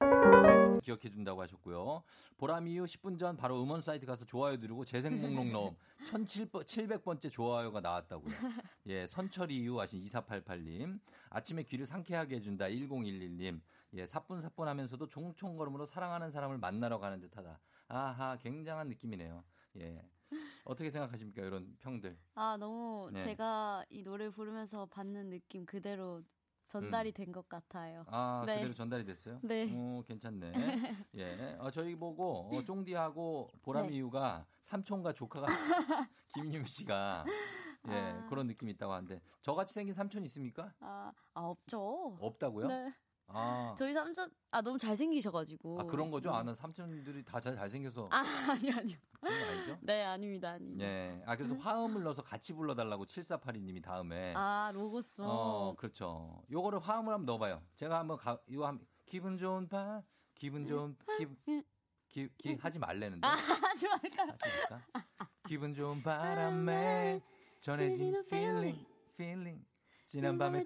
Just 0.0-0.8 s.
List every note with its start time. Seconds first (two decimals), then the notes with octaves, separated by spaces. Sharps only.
0.01 C#4 C#5
0.12 B4
0.22 G3 A#4
0.32 B4
0.44 D#5
0.48 A#3 C#5